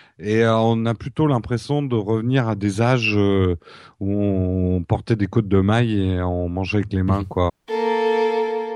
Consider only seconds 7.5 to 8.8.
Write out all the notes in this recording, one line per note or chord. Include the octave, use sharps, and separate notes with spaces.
A#3 A4